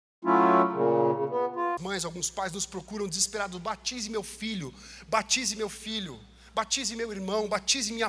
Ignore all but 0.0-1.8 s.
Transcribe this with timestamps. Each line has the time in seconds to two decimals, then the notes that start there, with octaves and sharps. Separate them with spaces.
0.25 F#3 A3 C#4 E4 F4
0.72 A#2 C#3
1.14 C#3
1.29 B3
1.56 F4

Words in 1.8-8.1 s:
mães, alguns pais nos procuram desesperados: batize meu filho, batize meu filho, batize meu irmão, batize minha